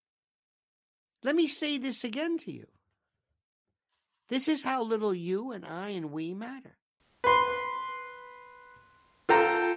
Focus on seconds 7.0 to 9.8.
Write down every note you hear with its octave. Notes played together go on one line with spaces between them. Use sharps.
B4 C6
F4 A4 G5 A#5